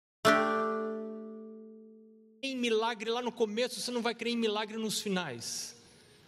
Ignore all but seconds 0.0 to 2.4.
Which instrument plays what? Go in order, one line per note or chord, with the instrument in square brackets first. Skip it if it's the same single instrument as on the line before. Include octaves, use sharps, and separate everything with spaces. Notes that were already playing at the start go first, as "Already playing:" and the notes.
[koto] A3 D4 G4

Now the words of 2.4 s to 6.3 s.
em milagre lá no começo, você não vai crer em milagre nos finais.